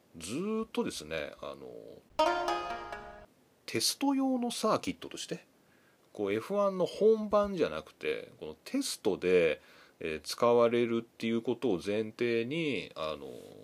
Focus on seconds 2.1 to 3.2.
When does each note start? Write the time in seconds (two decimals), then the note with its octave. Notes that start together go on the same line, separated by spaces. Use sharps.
2.19 D#4
2.26 D3 F4
2.48 F3 G#4
2.70 A#3
2.92 G#3